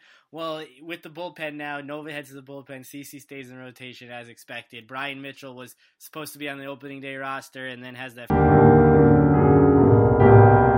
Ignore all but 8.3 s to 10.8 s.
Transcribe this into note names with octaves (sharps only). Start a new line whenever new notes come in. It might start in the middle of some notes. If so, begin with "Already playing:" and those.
Already playing: D#2 D3 G3 A#3 G4
D#2 D3 G3 A#3
F#2 D3 F#3 A#3
F#2 D3 F#3 A#3 G#4
C2 B2 G3 A#3
C2 B2 G3 A#3 G4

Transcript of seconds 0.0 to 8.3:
well, with the bullpen now, Nova heads to the bullpen. CC stays in rotation as expected. Brian Mitchell was supposed to be on the opening day roster and then has that